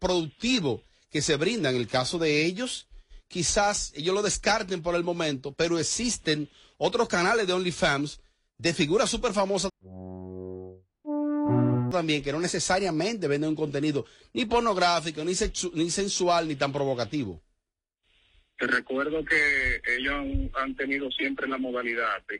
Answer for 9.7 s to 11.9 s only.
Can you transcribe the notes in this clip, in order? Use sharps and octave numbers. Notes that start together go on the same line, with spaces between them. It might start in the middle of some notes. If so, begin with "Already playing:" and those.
F#2
D4
B2